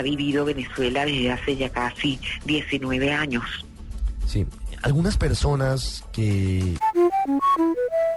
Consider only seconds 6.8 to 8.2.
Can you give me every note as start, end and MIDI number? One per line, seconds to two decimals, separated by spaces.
6.81 6.89 81
6.95 7.10 65
7.11 7.26 79
7.27 7.38 61
7.41 7.54 85
7.58 7.75 64
7.76 7.90 71
7.90 8.09 76